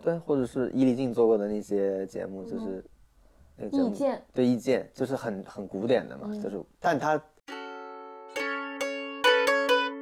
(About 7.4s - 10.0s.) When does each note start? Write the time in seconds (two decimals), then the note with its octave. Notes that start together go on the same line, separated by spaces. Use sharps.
7.48 C#4 F#4 A4
8.36 C#4 A4 C#5
8.81 C#5
9.24 C#4 A4 B4
9.47 C#5
9.69 B4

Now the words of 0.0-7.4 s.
对，或者是伊丽静做过的那些节目，就是意见对意见，就是很很古典的嘛，就是，但他